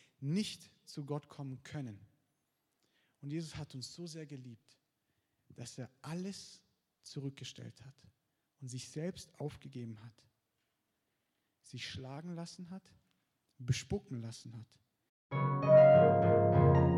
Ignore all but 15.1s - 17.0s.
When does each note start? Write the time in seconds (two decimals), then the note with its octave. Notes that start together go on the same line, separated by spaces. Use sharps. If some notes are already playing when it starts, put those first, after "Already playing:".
15.31 C#3 F#3 B3 C#5
15.62 C#3 F#3 B3 D#5
15.77 F5
15.92 G#2 F3 A#3
16.22 G#2 F3 A#3
16.52 F2 C#3 F3 A#3
16.75 A#5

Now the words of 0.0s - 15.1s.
nicht zu Gott kommen können. Und Jesus hat uns so sehr geliebt, dass er alles zurückgestellt hat und sich selbst aufgegeben hat, sich schlagen lassen hat, bespucken lassen hat,